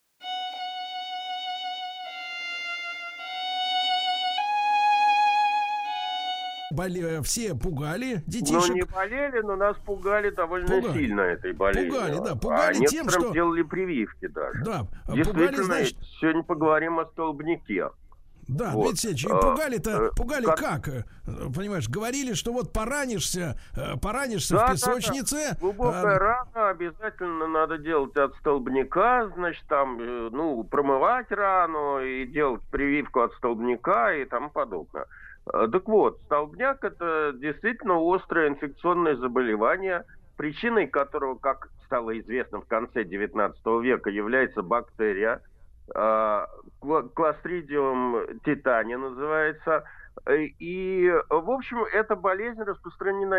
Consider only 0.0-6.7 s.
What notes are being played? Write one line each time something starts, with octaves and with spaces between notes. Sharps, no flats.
F#5
F#5
F5
F#5
G#5
F#5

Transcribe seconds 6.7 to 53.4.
боли, все пугали детишек. Ну не болели, но нас пугали довольно пугали. сильно этой болезнью. Пугали, да, пугали а тем, что делали прививки даже. Да, Действительно, пугали, значит... сегодня поговорим о столбнике. Да, вот. Дмитрий Алексеевич, и пугали-то, э, пугали как? как? Э, понимаешь, говорили, что вот поранишься, э, поранишься да, в песочнице. Да, да. Глубокая а... рана обязательно надо делать от столбняка, значит, там, ну, промывать рану и делать прививку от столбняка и тому подобное. Так вот, столбняк это действительно острое инфекционное заболевание, причиной которого, как стало известно в конце 19 века, является бактерия– кластридиум а, титани называется. И, в общем, эта болезнь распространена